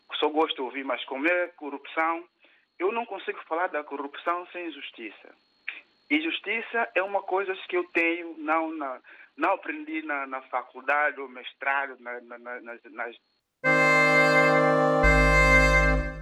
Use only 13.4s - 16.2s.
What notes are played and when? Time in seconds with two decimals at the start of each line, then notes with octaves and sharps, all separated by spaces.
13.65 D#3 C4 C5 D5
15.04 G#1 C5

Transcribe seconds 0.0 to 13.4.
só gosto de ouvir, mas como é corrupção, eu não consigo falar da corrupção sem justiça. E justiça é uma coisa que eu tenho, não, na, não aprendi na, na faculdade ou mestrado, na, na, na- nas,